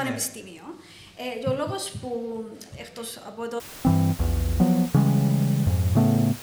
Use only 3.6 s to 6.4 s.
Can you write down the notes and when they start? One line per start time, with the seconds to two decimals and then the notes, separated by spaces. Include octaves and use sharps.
3.85 G2 E3 C4
4.19 A#1 E2
4.60 F3 F#3 B3
4.94 C#3 E3 G3 G#3
5.67 F2 G#2
5.95 A2 C#3 A3 B3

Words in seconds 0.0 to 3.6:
πανεπιστήμιο. Ε, και ο λόγος που, εκτός από το